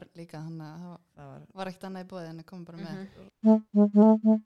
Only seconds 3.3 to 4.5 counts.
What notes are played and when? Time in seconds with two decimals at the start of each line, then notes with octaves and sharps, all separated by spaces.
3.44 A3
3.74 G#3
3.94 G#3
4.02 A3
4.23 A3